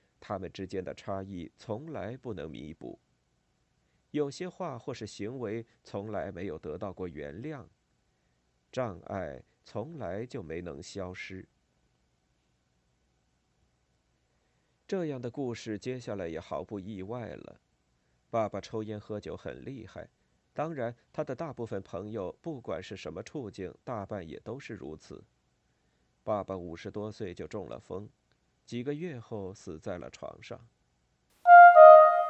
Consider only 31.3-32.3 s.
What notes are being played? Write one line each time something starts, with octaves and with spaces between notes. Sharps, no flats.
F5
D#5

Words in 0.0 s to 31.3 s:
他们之间的差异从来不能弥补，有些话或是行为从来没有得到过原谅。障碍从来就没能消失。这样的故事接下来也毫不意外了。爸爸抽烟喝酒很厉害，当然他的大部分朋友不管是什么处境，大半也都是如此。爸爸五十多岁就中了风，几个月后死在了床上。